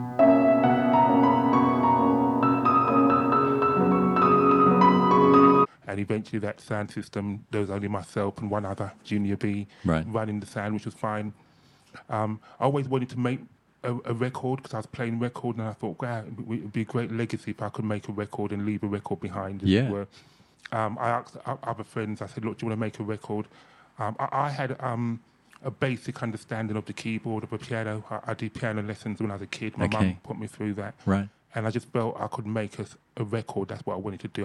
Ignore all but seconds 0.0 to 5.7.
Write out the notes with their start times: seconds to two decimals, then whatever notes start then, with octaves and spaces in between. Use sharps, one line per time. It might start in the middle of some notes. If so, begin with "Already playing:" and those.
Already playing: B2
0.19 A#3 C#4 E5
0.64 B2 F#5
0.93 A#5
1.08 A#3 C#4
1.23 B5
1.53 B2 C#6
1.83 A#5
1.98 A#3 C#4
2.42 B2 E6
2.65 D#6
2.87 A#3 C#4 D#6
3.10 E6
3.32 C#3 E6
3.62 E6
3.77 F#3 B3
3.92 C#6
4.16 E6
4.22 C#3 D#6
4.51 D#6
4.66 F#3 B3
4.81 B5
5.11 C#3 C#6
5.34 D#6